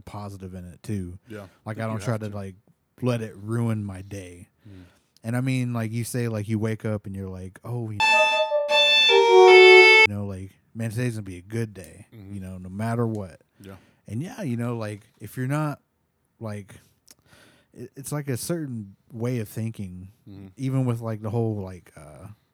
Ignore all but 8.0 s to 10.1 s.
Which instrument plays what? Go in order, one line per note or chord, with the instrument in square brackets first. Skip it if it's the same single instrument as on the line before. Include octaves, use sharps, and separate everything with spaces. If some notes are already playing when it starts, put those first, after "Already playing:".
Already playing: [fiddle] A5
[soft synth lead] D#5
D#5
D5
[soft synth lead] D5 [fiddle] A5
[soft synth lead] G4 [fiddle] A#4
[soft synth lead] F#4
[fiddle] A4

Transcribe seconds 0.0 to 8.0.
positive in it too. yeah. Like I don't try have to, like let it ruin my day. Mm. And I mean, like you say, like you wake up and you're like, oh, you